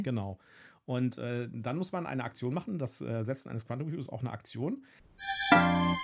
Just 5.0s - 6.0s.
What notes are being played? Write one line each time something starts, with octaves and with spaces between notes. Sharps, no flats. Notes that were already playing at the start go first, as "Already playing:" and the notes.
G5 G#6 A6
F2 D4 F5 B5 C6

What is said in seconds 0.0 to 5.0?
Genau. Und äh, dann muss man eine Aktion machen. Das äh, Setzen eines Quantum Cubes ist auch eine Aktion.